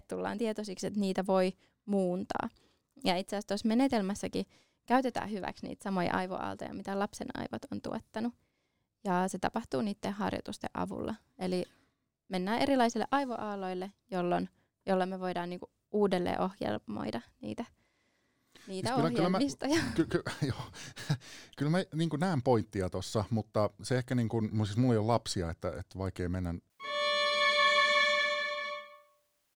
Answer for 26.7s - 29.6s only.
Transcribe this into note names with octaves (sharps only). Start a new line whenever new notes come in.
D5 C#6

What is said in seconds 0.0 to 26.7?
tullaan tietoisiksi, että niitä voi muuntaa. Ja itse asiassa tuossa menetelmässäkin käytetään hyväksi niitä samoja aivoaaltoja, mitä lapsen aivot on tuottanut. Ja se tapahtuu niiden harjoitusten avulla. Eli mennään erilaisille aivoaaloille, jolloin, jolloin me voidaan niinku uudelleen ohjelmoida niitä, niitä siis ohjelmistoja. Kyllä, mä, ky, ky, joo, kyllä mä niin näen pointtia tuossa, mutta se ehkä, niin kuin, siis mulla ei ole lapsia, että, että vaikea mennä